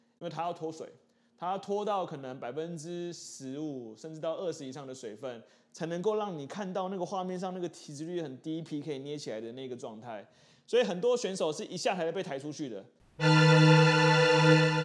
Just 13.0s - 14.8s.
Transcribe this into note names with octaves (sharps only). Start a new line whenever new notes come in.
D#3 B4 A5 F6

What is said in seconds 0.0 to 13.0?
因为他要脱水。他要脱到可能百分之十五，甚至到二十以上的水分，才能够让你看到那个画面上那个体脂率很低、皮可以捏起来的那个状态。所以很多选手是一下台就被抬出去的，